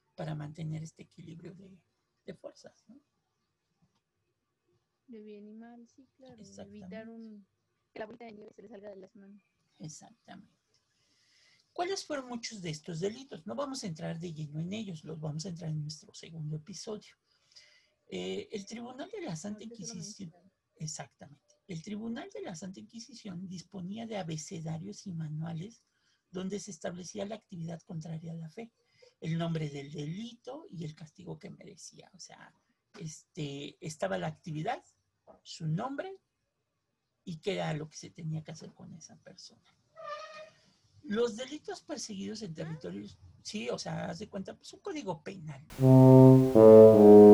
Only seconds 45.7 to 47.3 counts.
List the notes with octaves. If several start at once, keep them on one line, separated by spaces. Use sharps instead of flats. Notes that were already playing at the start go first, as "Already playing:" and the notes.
C3
A2
G#2